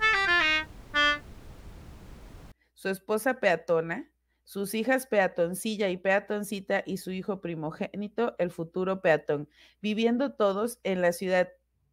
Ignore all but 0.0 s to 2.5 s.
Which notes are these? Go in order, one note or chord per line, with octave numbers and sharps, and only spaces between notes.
A4
G4
F4
D#4
D4